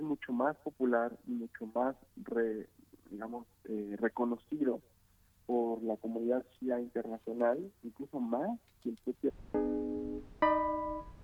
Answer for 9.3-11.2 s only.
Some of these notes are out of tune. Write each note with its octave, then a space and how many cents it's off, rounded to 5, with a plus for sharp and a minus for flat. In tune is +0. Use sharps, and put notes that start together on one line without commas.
B3 +35 D4 +45 G#4 +0
D#4 +0 D5 +35 B5 +0